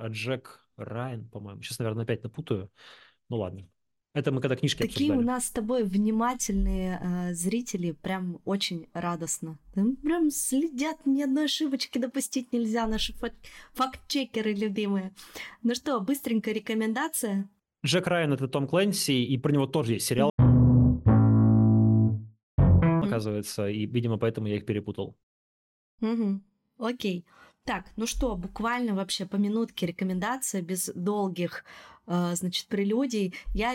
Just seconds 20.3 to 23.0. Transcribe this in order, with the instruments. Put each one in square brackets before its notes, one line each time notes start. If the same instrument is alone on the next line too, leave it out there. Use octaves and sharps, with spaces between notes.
[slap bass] D#1 D2 B2
A2 A3 A#3 C#4
F#1 F2
E3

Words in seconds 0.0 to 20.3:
а Джек Райан, по-моему. Сейчас, наверное, опять напутаю. Ну ладно. Это мы когда книжки Такие у обсуждали. нас с тобой внимательные э, зрители, прям очень радостно. Прям следят, ни одной ошибочки допустить нельзя, наши фак- факт-чекеры любимые. Ну что, быстренько рекомендация. Джек Райан это Том Кленси, и про него тоже есть сериал,